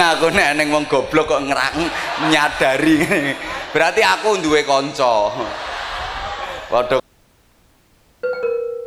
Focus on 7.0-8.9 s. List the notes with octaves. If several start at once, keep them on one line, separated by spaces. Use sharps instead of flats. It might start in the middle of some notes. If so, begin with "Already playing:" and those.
B4
G5
A#4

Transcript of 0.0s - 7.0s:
aku nek ning wong goblok kok ngerang nyadari. Berarti aku duwe kanca. Padha